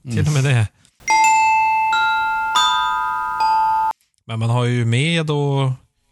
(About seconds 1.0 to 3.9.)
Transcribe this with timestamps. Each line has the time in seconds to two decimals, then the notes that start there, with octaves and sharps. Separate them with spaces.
1.08 A5 C7
1.24 E7
1.93 F6
2.55 B5 D#6 G6
3.40 A5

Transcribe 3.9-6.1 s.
Men man har ju med då